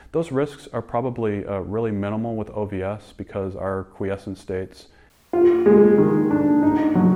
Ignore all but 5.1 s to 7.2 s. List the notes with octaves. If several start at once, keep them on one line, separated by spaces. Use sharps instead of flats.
F4
G#3
D#3
D4
D#4
F#3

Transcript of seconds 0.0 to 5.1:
Those risks are probably really minimal with OVS because our quiescent states